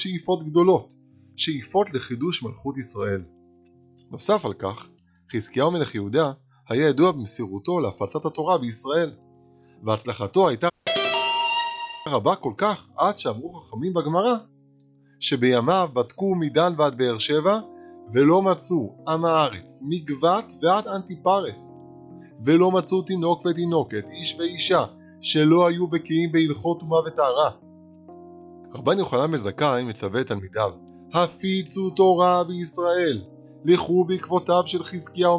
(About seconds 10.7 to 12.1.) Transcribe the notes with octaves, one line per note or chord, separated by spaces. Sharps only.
E5
G4
E5
A#5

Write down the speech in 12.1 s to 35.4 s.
רבה כל כך עד שאמרו חכמים בגמרא, שבימיו בדקו מדן ועד באר שבע, ולא מצאו עם הארץ, מגבת ועד אנטיפרס, ולא מצאו תינוק ותינוקת, איש ואישה, שלא היו בקיאים בהלכות טומאה וטהרה. רבן יוחנן בן זכאי מצווה את תלמידיו, הפיצו תורה בישראל, לכו בעקבותיו של חזקיהו